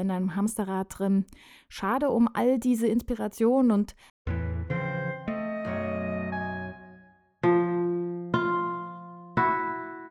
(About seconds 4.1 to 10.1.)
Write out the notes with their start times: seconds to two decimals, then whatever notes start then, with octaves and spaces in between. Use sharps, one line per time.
4.27 E2 A2 E3 B4
4.70 C#3 E3 F3 C4 C5
5.28 A3 D#5
5.65 B1 F#2 C#5
6.32 G#5
7.43 F3
8.34 F4
9.37 E4 F#4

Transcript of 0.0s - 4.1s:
in deinem Hamsterrad drin. Schade um all diese Inspiration und